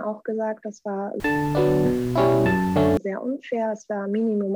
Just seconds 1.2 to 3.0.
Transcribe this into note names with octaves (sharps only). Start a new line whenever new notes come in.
D3 A5
F#3 B3 D4
B2
G3 C#4 E4
F#2 A5
D3 A3 C#4